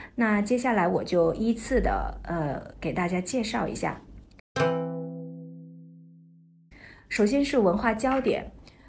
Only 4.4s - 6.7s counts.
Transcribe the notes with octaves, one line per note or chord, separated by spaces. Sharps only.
E3 C4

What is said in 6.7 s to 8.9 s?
首先是文化焦点，